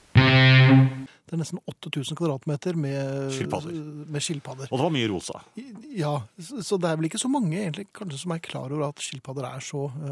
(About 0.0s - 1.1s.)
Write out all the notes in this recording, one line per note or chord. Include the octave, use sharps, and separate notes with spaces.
C3